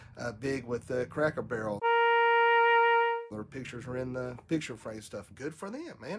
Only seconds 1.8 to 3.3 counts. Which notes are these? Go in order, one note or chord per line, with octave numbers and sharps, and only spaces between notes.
A#4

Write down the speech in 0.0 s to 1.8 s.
uh big with the Cracker Barrel.